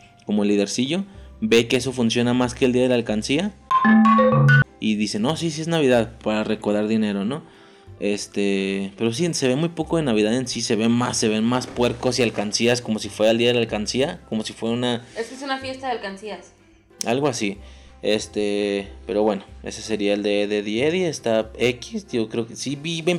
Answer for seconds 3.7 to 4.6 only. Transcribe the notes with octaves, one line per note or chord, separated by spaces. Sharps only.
C6
A3
C#6
C5
C#3
F#6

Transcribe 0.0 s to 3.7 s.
como el lidercillo, ve que eso funciona más que el día de la alcancía